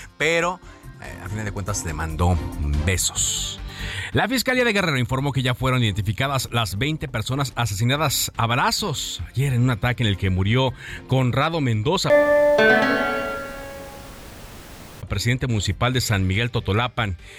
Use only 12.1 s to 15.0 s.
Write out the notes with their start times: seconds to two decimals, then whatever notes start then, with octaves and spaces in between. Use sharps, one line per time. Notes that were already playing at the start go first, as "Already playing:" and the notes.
Already playing: D4
12.58 A3
12.69 B3
12.82 C#4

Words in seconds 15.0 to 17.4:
presidente municipal de San Miguel Totolapan,